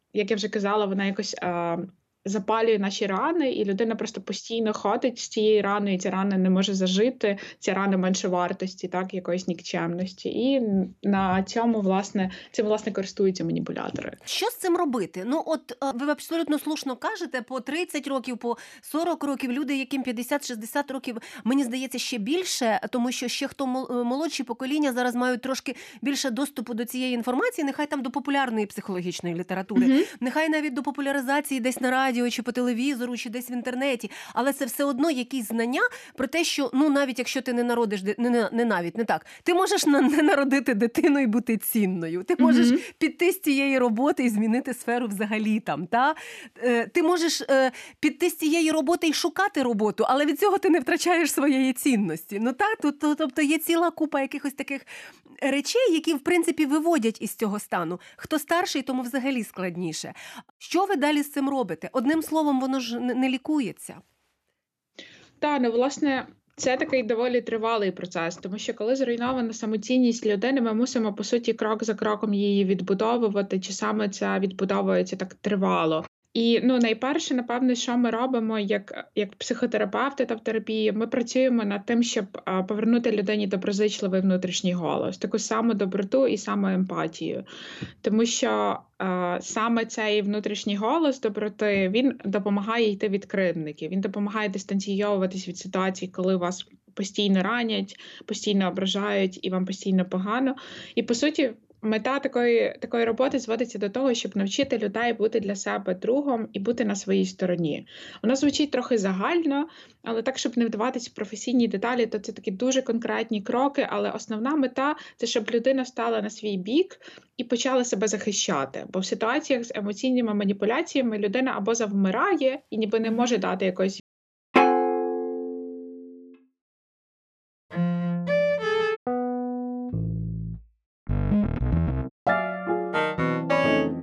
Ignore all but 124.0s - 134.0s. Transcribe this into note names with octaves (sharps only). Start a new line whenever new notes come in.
C4 F4 A4 C5 F#5 G#5
F3
D5
G#4 A4
B3
A1
G1
G#3
D#1
B1
E2
C2
F#3 D5 E5 F5 G#5 A6
F4 G#4
D#3 A5
B2 E3 C4
C#4 D5 B5
F2 C#3 A3 D#4